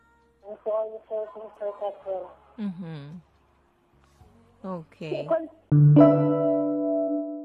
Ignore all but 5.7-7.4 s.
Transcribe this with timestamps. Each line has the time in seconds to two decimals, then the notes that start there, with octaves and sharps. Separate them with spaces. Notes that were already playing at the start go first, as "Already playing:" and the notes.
5.72 D3
5.96 D4 B4 E5